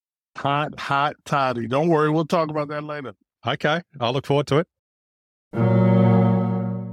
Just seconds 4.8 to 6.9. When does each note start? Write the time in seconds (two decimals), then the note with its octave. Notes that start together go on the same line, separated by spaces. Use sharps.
5.53 A#2 F#3